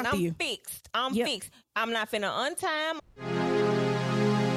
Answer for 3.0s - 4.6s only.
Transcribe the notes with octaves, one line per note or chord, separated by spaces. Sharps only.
C3 F3 G#3 G#4
G#4